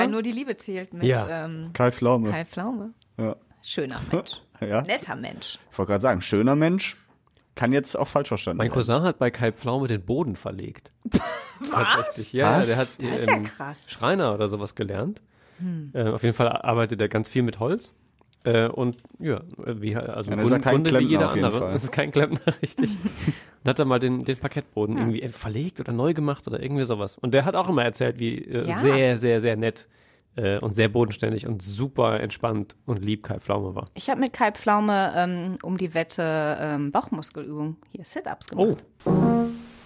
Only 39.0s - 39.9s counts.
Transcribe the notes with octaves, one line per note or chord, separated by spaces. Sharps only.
D#2 D#3 F#3
A#3